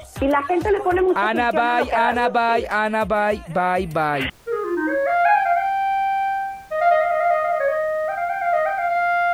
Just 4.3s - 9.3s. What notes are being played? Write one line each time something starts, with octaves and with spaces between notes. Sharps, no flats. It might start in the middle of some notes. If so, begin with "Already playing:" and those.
A#4
G#4
F4
D#4
C#5
F5
G#5
G5
F5
G5
D#5
F5
D#5
F5
D#5
F5
D#5
F5
D#5
C#5
D#5
G5
F5
G5
F5
D#5
G5
F5
F5